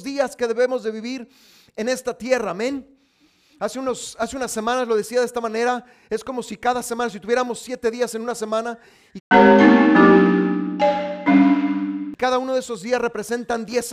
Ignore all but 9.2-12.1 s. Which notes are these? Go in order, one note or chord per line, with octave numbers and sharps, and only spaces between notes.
G#3 C4 G4 A#4 C#5
A#3 B3 D#4 A#4 A5
F#3 A#3 D4 E4 G4
D5 G#5
G3 C#4 D4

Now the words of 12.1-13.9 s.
cada uno de esos días representan 10